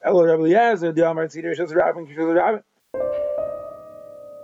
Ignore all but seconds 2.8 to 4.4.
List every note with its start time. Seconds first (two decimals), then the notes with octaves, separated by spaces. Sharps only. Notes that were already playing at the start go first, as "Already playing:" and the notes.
2.94 C5
3.00 D5
3.38 D#5